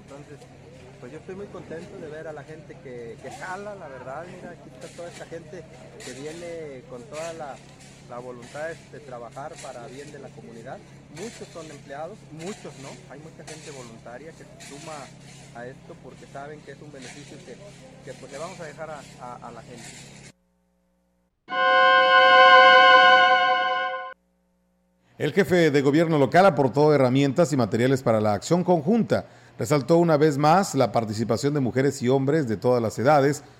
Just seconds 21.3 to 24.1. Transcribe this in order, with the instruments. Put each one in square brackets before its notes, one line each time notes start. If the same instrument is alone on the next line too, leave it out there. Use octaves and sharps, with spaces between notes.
[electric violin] C5 F#5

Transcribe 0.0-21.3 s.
Entonces, pues yo estoy muy contento de ver a la gente que, que jala, la verdad, mira, aquí está toda esta gente que viene con toda la, la voluntad de trabajar para bien de la comunidad. Muchos son empleados, muchos no, hay mucha gente voluntaria que se suma a esto porque saben que es un beneficio que, que pues le vamos a dejar a la gente.